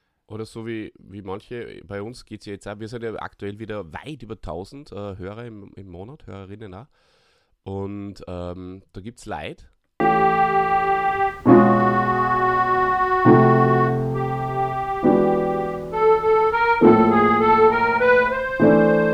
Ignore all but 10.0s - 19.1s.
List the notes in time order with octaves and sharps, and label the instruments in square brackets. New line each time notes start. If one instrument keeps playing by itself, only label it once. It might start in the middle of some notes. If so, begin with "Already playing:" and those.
Already playing: [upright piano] E3 A3 C#4 F4 [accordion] G4
[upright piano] B2 G#3 C#4 F4 G#4 [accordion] F#4
[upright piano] C3 F3 A3
[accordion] G4
[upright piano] E3 G#3 B3 D4 F#4
[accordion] A4
A4
A#4
[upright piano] A2 F3 A#3 [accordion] A4
[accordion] G#4
A4
A#4
B4
C5
[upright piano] E3 A3 D4